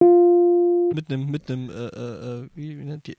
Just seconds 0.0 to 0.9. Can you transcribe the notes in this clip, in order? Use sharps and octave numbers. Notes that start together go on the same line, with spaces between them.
F4